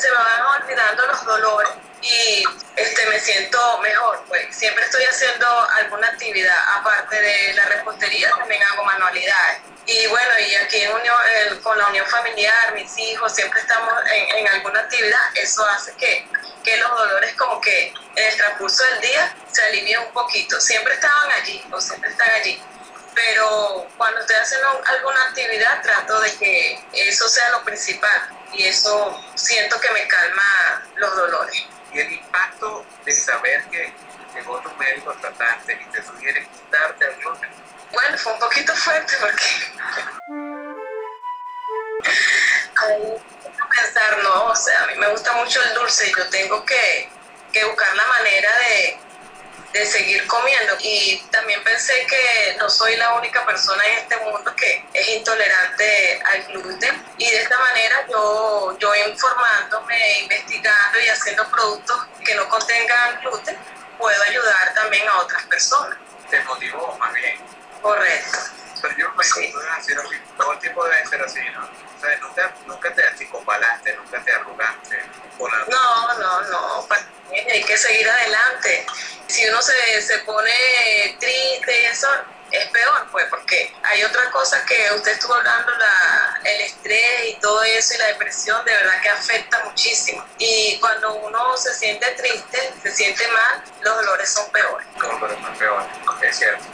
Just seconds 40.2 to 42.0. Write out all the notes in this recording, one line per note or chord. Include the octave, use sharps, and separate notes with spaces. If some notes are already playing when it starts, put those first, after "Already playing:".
Already playing: F5
D4
C5
A4
B5
B5
B5
A4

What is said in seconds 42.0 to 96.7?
hay pensar, no, o sea, a mí me gusta mucho el dulce y yo tengo que, que buscar la manera de, de seguir comiendo. Y también pensé que no soy la única persona en este mundo que es intolerante al gluten. Y de esta manera yo, yo informándome, investigando y haciendo productos que no contengan gluten, puedo ayudar también a otras personas. ¿Te motivó más bien? Correcto. Pero yo me sí. así, todo el tiempo debe ser así, ¿no? O sea, nunca, nunca te achicopalaste, nunca te arrugaste. No, no, no, hay que seguir adelante. Si uno se, se pone triste y eso, es peor, pues, porque hay otra cosa que usted estuvo hablando, la, el estrés y todo eso y la depresión, de verdad que afecta muchísimo. Y cuando uno se siente triste, se siente mal, los dolores son peores. Los dolores son peores, es cierto.